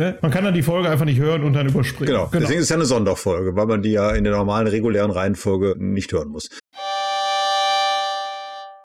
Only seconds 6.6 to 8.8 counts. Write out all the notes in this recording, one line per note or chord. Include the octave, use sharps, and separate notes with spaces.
D5 G5